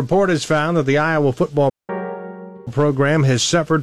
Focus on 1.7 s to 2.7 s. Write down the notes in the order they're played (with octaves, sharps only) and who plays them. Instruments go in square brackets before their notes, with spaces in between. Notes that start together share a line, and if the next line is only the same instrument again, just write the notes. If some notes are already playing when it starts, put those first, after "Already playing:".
[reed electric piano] F#3 G#3 G4 A#4 C#5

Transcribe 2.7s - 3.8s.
program has suffered